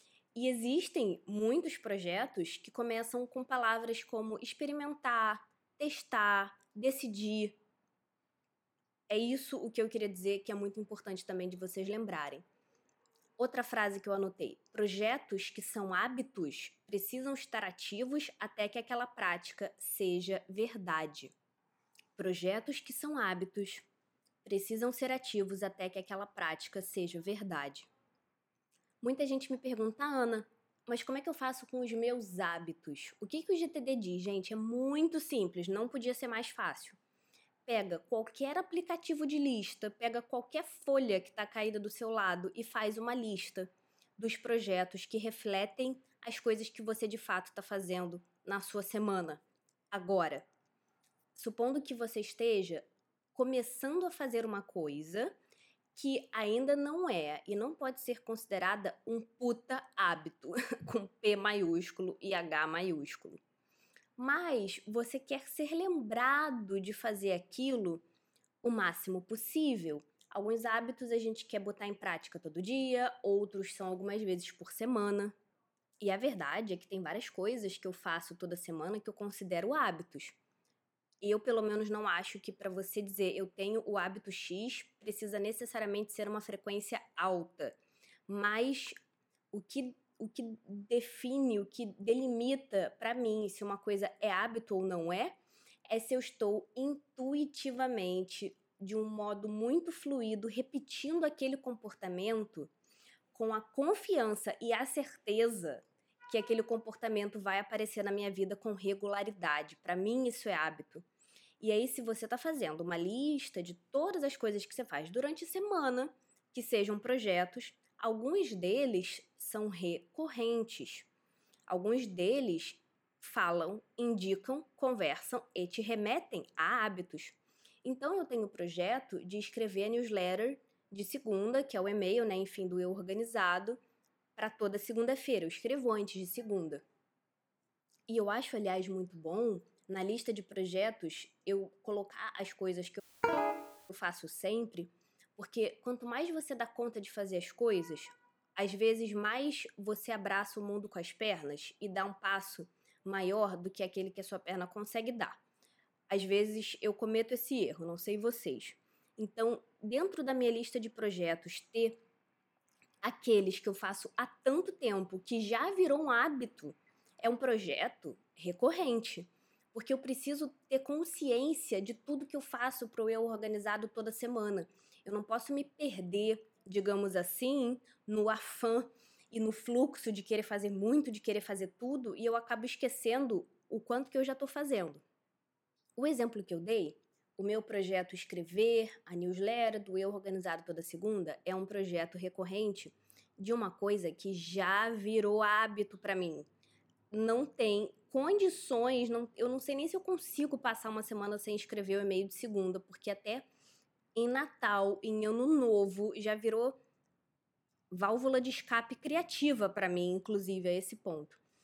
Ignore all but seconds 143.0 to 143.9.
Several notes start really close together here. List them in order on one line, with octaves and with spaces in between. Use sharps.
A#4 E4 D4 G#4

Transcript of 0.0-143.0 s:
E existem muitos projetos que começam com palavras como experimentar, testar, decidir. É isso o que eu queria dizer que é muito importante também de vocês lembrarem. Outra frase que eu anotei: projetos que são hábitos precisam estar ativos até que aquela prática seja verdade. Projetos que são hábitos precisam ser ativos até que aquela prática seja verdade. Muita gente me pergunta, Ana, mas como é que eu faço com os meus hábitos? O que, que o GTD diz, gente? É muito simples, não podia ser mais fácil. Pega qualquer aplicativo de lista, pega qualquer folha que está caída do seu lado e faz uma lista dos projetos que refletem as coisas que você de fato está fazendo na sua semana. Agora, supondo que você esteja começando a fazer uma coisa que ainda não é e não pode ser considerada um puta hábito com P maiúsculo e H maiúsculo. Mas você quer ser lembrado de fazer aquilo o máximo possível. Alguns hábitos a gente quer botar em prática todo dia, outros são algumas vezes por semana. E a verdade é que tem várias coisas que eu faço toda semana que eu considero hábitos eu, pelo menos, não acho que para você dizer eu tenho o hábito X precisa necessariamente ser uma frequência alta. Mas o que, o que define, o que delimita para mim se uma coisa é hábito ou não é, é se eu estou intuitivamente, de um modo muito fluido, repetindo aquele comportamento com a confiança e a certeza que aquele comportamento vai aparecer na minha vida com regularidade. Para mim, isso é hábito. E aí, se você está fazendo uma lista de todas as coisas que você faz durante a semana, que sejam projetos, alguns deles são recorrentes. Alguns deles falam, indicam, conversam e te remetem a hábitos. Então, eu tenho o projeto de escrever a newsletter de segunda, que é o e-mail, né, enfim, do eu organizado, para toda segunda-feira. Eu escrevo antes de segunda. E eu acho, aliás, muito bom na lista de projetos eu colocar as coisas que